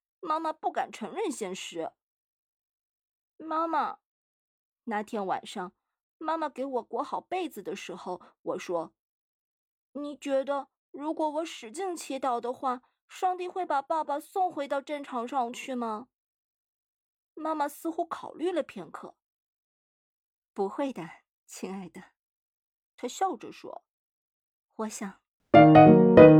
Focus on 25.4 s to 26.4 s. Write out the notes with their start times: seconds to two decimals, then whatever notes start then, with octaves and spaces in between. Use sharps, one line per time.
25.54 D#3 D5 F5
25.75 D#5 F#5
25.86 F#3 A#3
26.17 D#3 B4 D#5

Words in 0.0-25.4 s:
妈妈不敢承认现实。妈妈，那天晚上。妈妈给我裹好被子的时候，我说：“你觉得，如果我使劲祈祷的话，上帝会把爸爸送回到战场上去吗？”妈妈似乎考虑了片刻。“不会的，亲爱的。”她笑着说，“我想